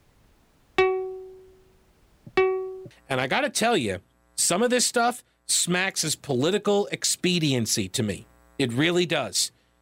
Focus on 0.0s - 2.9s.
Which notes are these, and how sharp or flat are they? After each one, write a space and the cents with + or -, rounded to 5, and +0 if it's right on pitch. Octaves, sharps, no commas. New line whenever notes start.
F#4 +25
F#4 +30